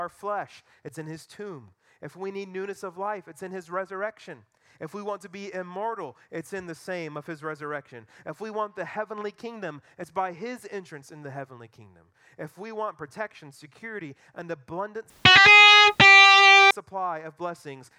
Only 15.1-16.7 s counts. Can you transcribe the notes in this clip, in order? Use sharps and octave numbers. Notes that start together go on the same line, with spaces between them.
F#4
G4
G#4
G4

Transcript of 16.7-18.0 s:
supply of blessings,